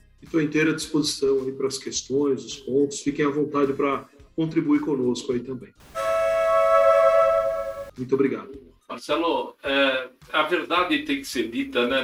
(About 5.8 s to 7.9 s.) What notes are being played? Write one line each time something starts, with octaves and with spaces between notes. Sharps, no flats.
C#5 E5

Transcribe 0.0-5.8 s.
e estou inteira à disposição aí para as questões, os pontos. Fiquem à vontade para contribuir conosco aí também.